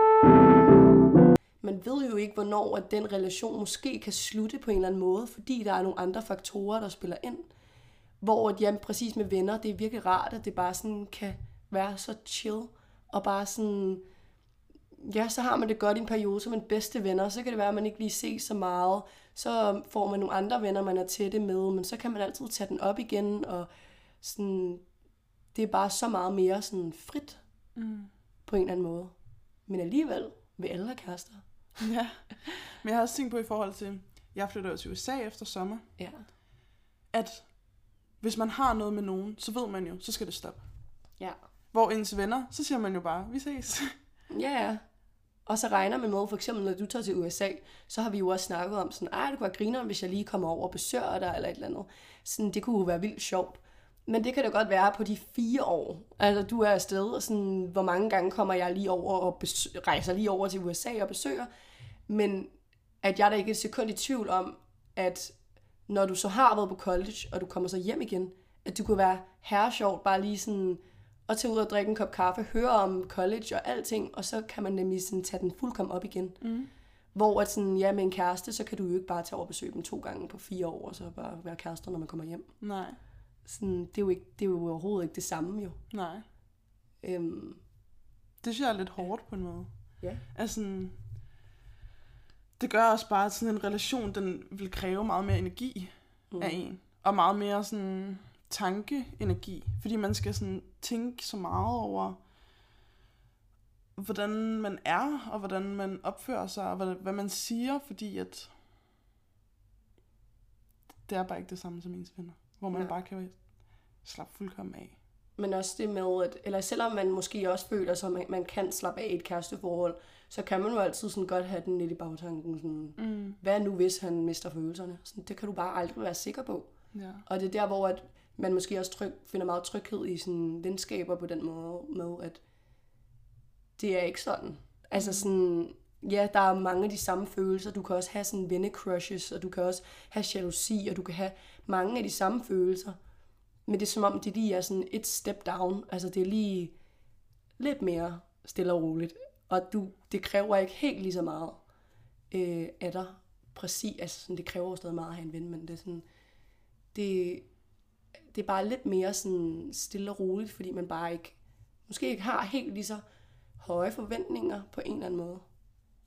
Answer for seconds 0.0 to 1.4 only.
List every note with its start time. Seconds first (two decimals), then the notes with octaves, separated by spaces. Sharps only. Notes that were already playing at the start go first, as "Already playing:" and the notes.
Already playing: A4
0.23 E2 C3 E3 G3
0.68 D2 C3 E3 G3 D4
1.12 D3 F3 B3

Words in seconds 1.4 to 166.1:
man ved jo ikke, hvornår at den relation måske kan slutte på en eller anden måde, fordi der er nogle andre faktorer, der spiller ind. Hvor at, jamen, præcis med venner, det er virkelig rart, at det bare sådan kan være så chill, og bare sådan, ja, så har man det godt i en periode som en bedste venner, så kan det være, at man ikke lige ses så meget, så får man nogle andre venner, man er tætte med, men så kan man altid tage den op igen, og sådan, det er bare så meget mere sådan frit Mm. på en eller anden måde. Men alligevel alle have kærester. Ja, men jeg har også tænkt på i forhold til, jeg flytter jo til USA efter sommer, Ja. at hvis man har noget med nogen, så ved man jo, så skal det stoppe. Ja. Hvor ens venner, så siger man jo bare, vi ses. Ja, ja. Og så regner man med, for eksempel når du tager til USA, så har vi jo også snakket om sådan, ej, det kunne være grineren, hvis jeg lige kommer over og besøger dig, eller et eller andet. Sådan, det kunne jo være vildt sjovt. Men det kan det godt være på de fire år. Altså, du er afsted, og sådan, hvor mange gange kommer jeg lige over og besø- rejser lige over til USA og besøger. Men at jeg er da ikke et sekund i tvivl om, at når du så har været på college, og du kommer så hjem igen, at du kunne være herre sjovt bare lige sådan at tage ud og drikke en kop kaffe, høre om college og alting, og så kan man nemlig sådan tage den fuldkommen op igen. Mm. Hvor at sådan, ja, med en kæreste, så kan du jo ikke bare tage over og besøge dem to gange på fire år, og så bare være kærester, når man kommer hjem. Nej, Sådan, det, er jo ikke, det er jo overhovedet ikke det samme jo. nej. Øhm, Det synes jeg er lidt hårdt på en måde. ja. Altså, det gør også bare, at sådan en relation, den vil kræve meget mere energi mm. af en. Og meget mere sådan tankeenergi. Fordi man skal sådan tænke så meget over, hvordan man er, og hvordan man opfører sig, og hvad, hvad man siger, fordi at det er bare ikke det samme som ens venner. Hvor man Ja. bare kan slappe fuldkommen af. Men også det med, at, eller selvom man måske også føler at man, man kan slappe af i et kæresteforhold, så kan man jo altid sådan godt have den lidt i bagtanken. Sådan, Mm. hvad nu, hvis han mister følelserne? Sådan, det kan du bare aldrig være sikker på. Ja. Og det er der, hvor at man måske også tryg, finder meget tryghed i sådan venskaber på den måde, med at det er ikke sådan. Altså sådan, ja, der er mange af de samme følelser. Du kan også have sådan vennecrushes, og du kan også have jalousi, og du kan have mange af de samme følelser. Men det er som om, det lige er sådan et step down. Altså det er lige lidt mere stille og roligt. Og du, det kræver ikke helt lige så meget øh, af dig. Præcis, altså sådan, det kræver jo stadig meget at have en ven, men det er sådan, det, det er bare lidt mere sådan stille og roligt, fordi man bare ikke, måske ikke har helt lige så høje forventninger på en eller anden måde.